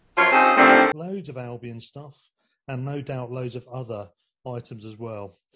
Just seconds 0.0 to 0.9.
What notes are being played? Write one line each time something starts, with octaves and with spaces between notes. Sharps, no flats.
F#2 F3 F4 A#4 C#5
C4 C#4 D#4 F4 G4 G#4
D3 D#3 F3 G3 A3 C4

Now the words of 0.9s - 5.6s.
Loads of Albion stuff, and no doubt loads of other items as well.